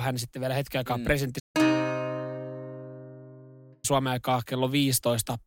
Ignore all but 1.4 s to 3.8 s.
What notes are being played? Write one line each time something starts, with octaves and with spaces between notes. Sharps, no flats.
C3 D#4